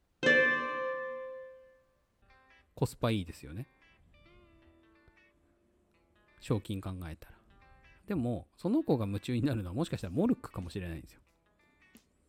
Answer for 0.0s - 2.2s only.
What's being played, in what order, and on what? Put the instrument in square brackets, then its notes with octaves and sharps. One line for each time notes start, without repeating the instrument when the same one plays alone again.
[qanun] C5 D5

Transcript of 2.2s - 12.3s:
コスパいいですよね。賞金考えたら。でも、その子が夢中になるのはもしかしたらモルックかもしれないんですよ。